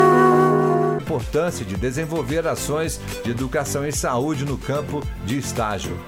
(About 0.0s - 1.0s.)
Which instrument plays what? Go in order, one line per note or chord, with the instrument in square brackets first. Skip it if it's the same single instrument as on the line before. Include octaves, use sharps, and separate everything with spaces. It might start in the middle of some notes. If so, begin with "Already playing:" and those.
Already playing: [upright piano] D#3 G#3 B3 F4 [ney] F#4
[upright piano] B3
D#3
G#3
F4